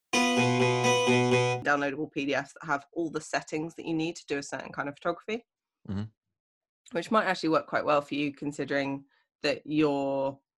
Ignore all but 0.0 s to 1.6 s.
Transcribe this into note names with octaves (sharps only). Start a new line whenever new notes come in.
B3 F4
B2
B2
B3
B2
B2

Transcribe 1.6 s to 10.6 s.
downloadable pdfs that have all the settings that you need to do a certain kind of photography. Mhm. which might actually work quite well for you considering that your